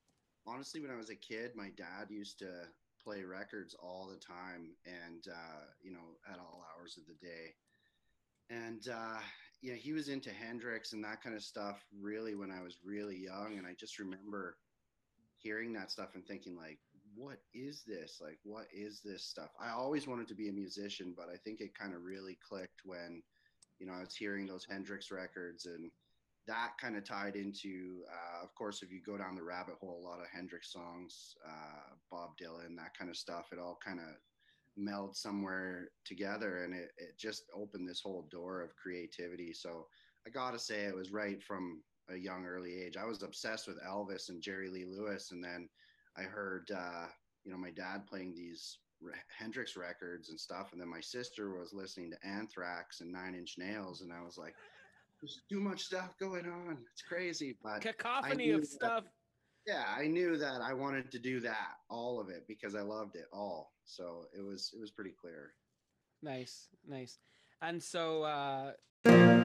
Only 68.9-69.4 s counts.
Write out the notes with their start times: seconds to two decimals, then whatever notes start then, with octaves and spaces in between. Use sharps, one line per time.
69.05 A#3
69.09 F3
69.12 A#2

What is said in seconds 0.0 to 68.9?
honestly, when I was a kid, my dad used to play records all the time and, uh, you know, at all hours of the day. And, uh, yeah, he was into Hendrix and that kind of stuff really when I was really young. And I just remember hearing that stuff and thinking, like, what is this? Like, what is this stuff? I always wanted to be a musician, but I think it kind of really clicked when, you know, I was hearing those Hendrix records and, that kind of tied into, uh, of course, if you go down the rabbit hole, a lot of Hendrix songs, uh, Bob Dylan, that kind of stuff. It all kind of meld somewhere together, and it, it just opened this whole door of creativity. So I gotta say, it was right from a young early age. I was obsessed with Elvis and Jerry Lee Lewis, and then I heard, uh, you know, my dad playing these Hendrix records and stuff, and then my sister was listening to Anthrax and Nine Inch Nails, and I was like there's too much stuff going on. It's crazy, but cacophony of stuff. yeah, I knew that I wanted to do that, all of it, because I loved it all. So it was it was pretty clear. Nice, nice. And so uh